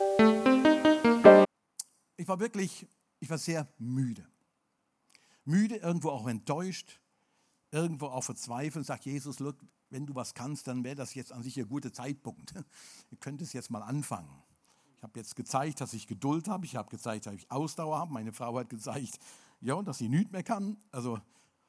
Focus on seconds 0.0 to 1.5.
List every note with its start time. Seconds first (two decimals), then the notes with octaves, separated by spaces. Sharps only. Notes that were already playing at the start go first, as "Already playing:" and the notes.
Already playing: G4 D5
0.19 A3
0.46 C4
0.65 D#4
0.85 D#4
1.04 A#3
1.24 G3 D4 G4 C5 D#5